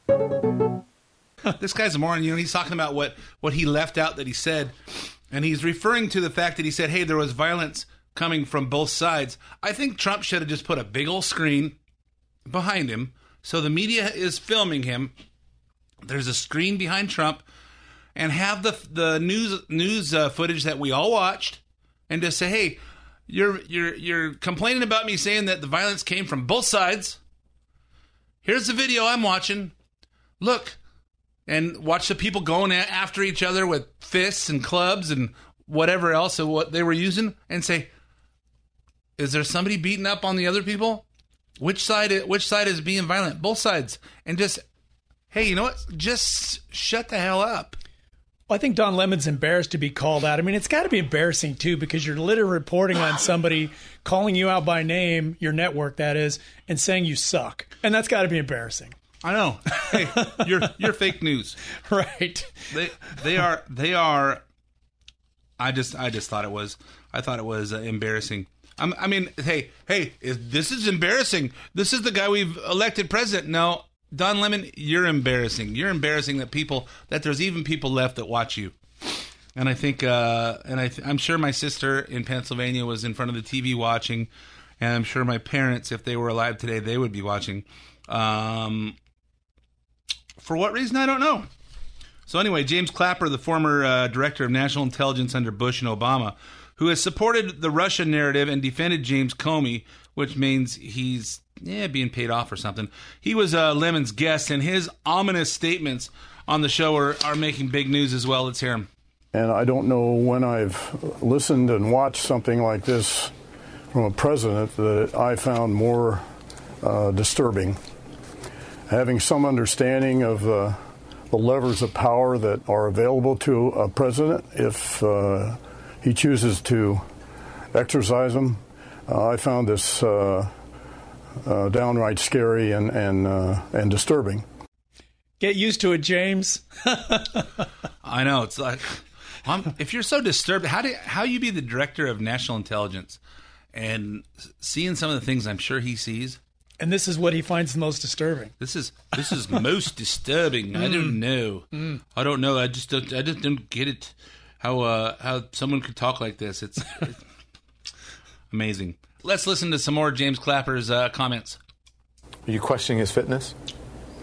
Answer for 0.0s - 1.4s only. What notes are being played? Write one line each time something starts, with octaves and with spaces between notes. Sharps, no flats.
C#3 G3 C#5
A4
C#5
B2 F#3 A4
A4